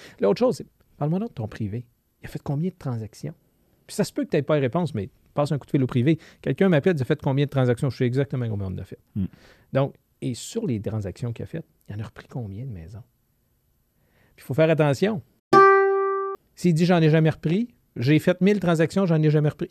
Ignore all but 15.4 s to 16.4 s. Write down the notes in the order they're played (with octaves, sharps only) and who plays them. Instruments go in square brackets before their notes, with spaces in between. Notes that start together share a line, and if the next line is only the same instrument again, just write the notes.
[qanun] G4